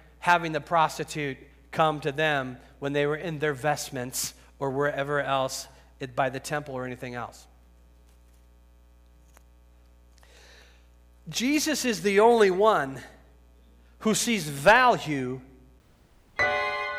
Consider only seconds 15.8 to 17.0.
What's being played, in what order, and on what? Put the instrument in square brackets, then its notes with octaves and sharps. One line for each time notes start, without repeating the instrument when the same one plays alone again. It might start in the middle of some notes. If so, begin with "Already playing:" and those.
[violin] G#4 C6 [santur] D5 F#5 [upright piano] B6